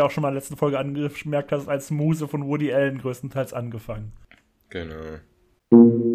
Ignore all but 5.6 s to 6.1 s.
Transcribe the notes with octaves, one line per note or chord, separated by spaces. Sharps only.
A#2